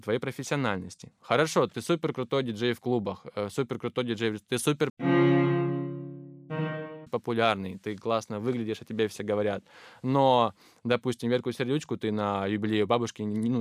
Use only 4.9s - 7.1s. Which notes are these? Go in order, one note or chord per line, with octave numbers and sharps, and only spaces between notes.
C#3 F3
D#3